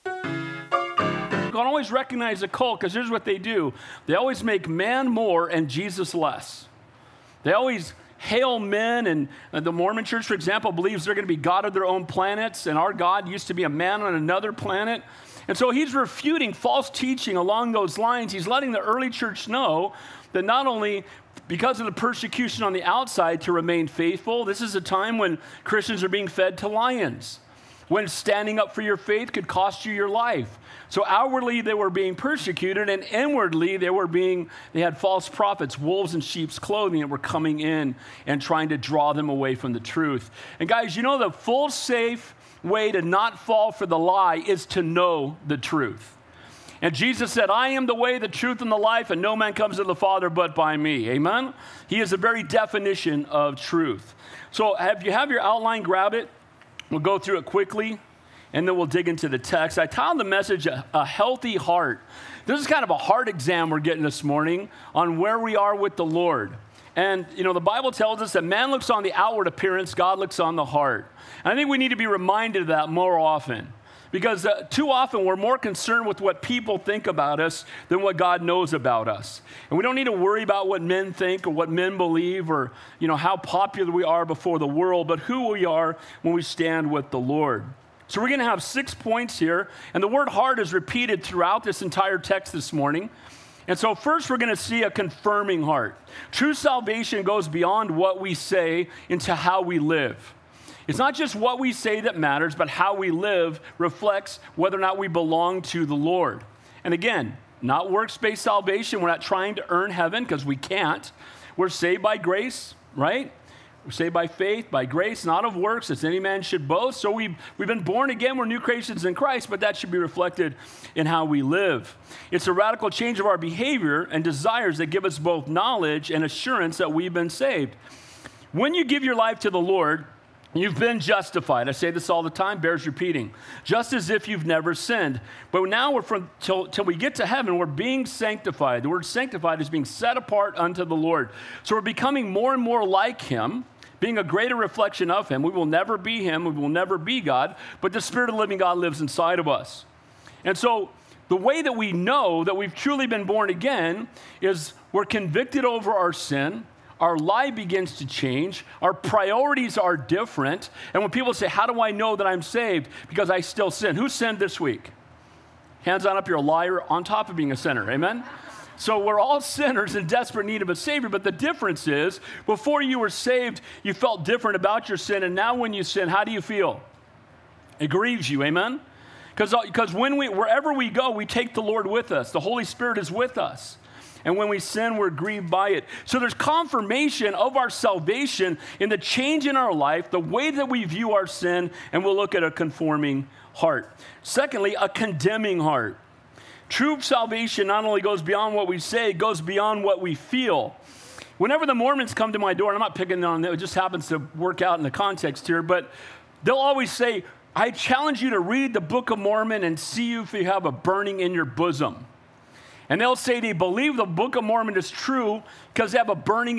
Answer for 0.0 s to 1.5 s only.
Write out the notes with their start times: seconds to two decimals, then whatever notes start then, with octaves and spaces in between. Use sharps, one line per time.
0.05 F#4
0.24 C#3 E3
0.71 F4 C#5 F5 D6
0.97 C#2 D#3 F3 G#3 D6 F7
1.31 G2 D3 F3 G3 A3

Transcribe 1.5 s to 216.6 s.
can always recognize a cult because here's what they do they always make man more and Jesus less. They always hail men. And the Mormon church, for example, believes they're going to be God of their own planets, and our God used to be a man on another planet. And so he's refuting false teaching along those lines. He's letting the early church know that not only because of the persecution on the outside to remain faithful, this is a time when Christians are being fed to lions when standing up for your faith could cost you your life. So outwardly they were being persecuted, and inwardly they were being, they had false prophets, wolves in sheep's clothing that were coming in and trying to draw them away from the truth. And guys, you know the full safe way to not fall for the lie is to know the truth. And Jesus said, I am the way, the truth, and the life, and no man comes to the Father but by me. Amen? He is the very definition of truth. So if you have your outline, grab it. We'll go through it quickly and then we'll dig into the text. I titled the message a, a, Healthy Heart. This is kind of a heart exam we're getting this morning on where we are with the Lord. And, you know, the Bible tells us that man looks on the outward appearance, God looks on the heart. And I think we need to be reminded of that more often. Because uh, too often we're more concerned with what people think about us than what God knows about us. And we don't need to worry about what men think or what men believe or you know, how popular we are before the world, but who we are when we stand with the Lord. So we're going to have six points here. And the word heart is repeated throughout this entire text this morning. And so, first, we're going to see a confirming heart. True salvation goes beyond what we say into how we live. It's not just what we say that matters, but how we live reflects whether or not we belong to the Lord. And again, not works based salvation. We're not trying to earn heaven because we can't. We're saved by grace, right? We're saved by faith, by grace, not of works, as any man should boast. So we've, we've been born again. We're new creations in Christ, but that should be reflected in how we live. It's a radical change of our behavior and desires that give us both knowledge and assurance that we've been saved. When you give your life to the Lord, You've been justified. I say this all the time, bears repeating. Just as if you've never sinned. But now we're from till, till we get to heaven, we're being sanctified. The word sanctified is being set apart unto the Lord. So we're becoming more and more like him, being a greater reflection of him. We will never be him, we will never be God, but the Spirit of the living God lives inside of us. And so the way that we know that we've truly been born again is we're convicted over our sin our life begins to change, our priorities are different. And when people say, How do I know that I'm saved? Because I still sin. Who sinned this week? Hands on up, you're a liar on top of being a sinner. Amen? So we're all sinners in desperate need of a Savior, but the difference is before you were saved, you felt different about your sin, and now when you sin, how do you feel? It grieves you, amen? Because uh, when we, wherever we go, we take the Lord with us. The Holy Spirit is with us. And when we sin, we're grieved by it. So there's confirmation of our salvation in the change in our life, the way that we view our sin, and we'll look at a conforming heart. Secondly, a condemning heart. True salvation not only goes beyond what we say, it goes beyond what we feel. Whenever the Mormons come to my door, and I'm not picking on them, it just happens to work out in the context here, but they'll always say, I challenge you to read the Book of Mormon and see if you have a burning in your bosom. And they'll say they believe the Book of Mormon is true because they have a burning